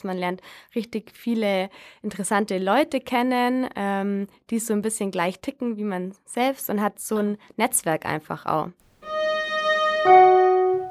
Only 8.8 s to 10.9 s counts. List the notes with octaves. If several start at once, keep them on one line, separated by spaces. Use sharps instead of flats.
D#5
F#4 F#5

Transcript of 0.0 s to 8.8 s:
Man lernt richtig viele interessante Leute kennen, ähm, die so ein bisschen gleich ticken wie man selbst und hat so ein Netzwerk einfach auch.